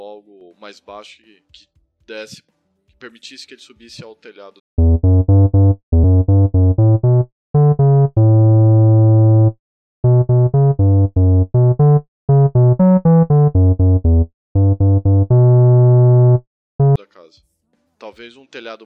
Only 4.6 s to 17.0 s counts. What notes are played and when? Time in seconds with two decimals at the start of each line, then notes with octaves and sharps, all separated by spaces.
4.78 E2
5.03 F#2
5.28 G2
5.54 G2
5.92 E2
6.03 F#2
6.28 G2
6.54 F#2
6.78 A2
7.03 B2
7.54 D3
7.79 C#3
8.17 A2
10.04 B2
10.29 B2
10.54 C#3
10.79 G2
11.16 F#2
11.54 B2
11.79 D3
12.29 C#3
12.55 B2
12.79 F#3
13.05 E3
13.30 D3
13.55 F#2
13.79 F#2
14.04 E2
14.55 G2
14.80 G2
15.05 G2
15.30 B2
16.79 C#3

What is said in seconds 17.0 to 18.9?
da casa. Talvez um telhado